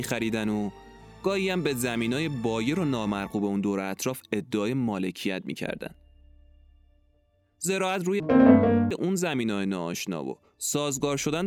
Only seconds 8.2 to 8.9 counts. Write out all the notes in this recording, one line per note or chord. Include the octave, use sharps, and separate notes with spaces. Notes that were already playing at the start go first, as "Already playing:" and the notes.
Already playing: D#3
A#3 C4
C4
G2 A3 B3
A#3